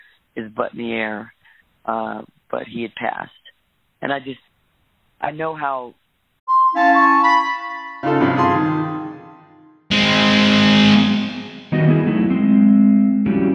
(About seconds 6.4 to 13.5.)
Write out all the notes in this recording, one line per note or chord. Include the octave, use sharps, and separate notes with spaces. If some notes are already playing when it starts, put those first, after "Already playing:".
C6
C#4 E4 F5 A5
C#6
B5
C#3 D#4 F4 A4
G2 C3 F3
F4 G#4 A5 C6
D#3
G#3 C4
D#3 G3 B3 F#4 D#5
B3 E4 G#4
F#3 A3 D#4 E4
G#3 C4
F3 G3 C#4 E4 F#4 G4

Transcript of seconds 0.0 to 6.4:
his butt in the air. Uh, but he had passed, and I just I know how